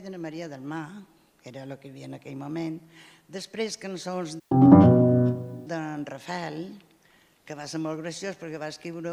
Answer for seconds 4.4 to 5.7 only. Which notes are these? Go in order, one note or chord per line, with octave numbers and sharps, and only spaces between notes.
C3
F#2
G2
B2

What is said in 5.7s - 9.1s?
d'en Rafael, que va ser molt graciós perquè va escriure